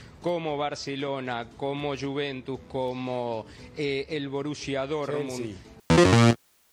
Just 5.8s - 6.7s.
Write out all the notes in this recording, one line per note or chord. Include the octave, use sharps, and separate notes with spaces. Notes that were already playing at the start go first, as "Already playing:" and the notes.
E2
F3
F#2
A#2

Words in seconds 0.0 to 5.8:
como Barcelona, como Juventus, como eh, el Borussia Dortmund.